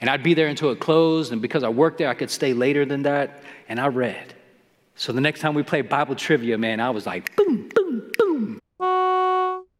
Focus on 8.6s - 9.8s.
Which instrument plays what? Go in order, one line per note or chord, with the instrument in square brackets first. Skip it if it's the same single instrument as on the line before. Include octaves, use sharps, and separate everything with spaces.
[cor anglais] F#4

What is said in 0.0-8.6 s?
And I'd be there until it closed. And because I worked there, I could stay later than that. And I read. So the next time we played Bible trivia, man, I was like, boom, boom, boom.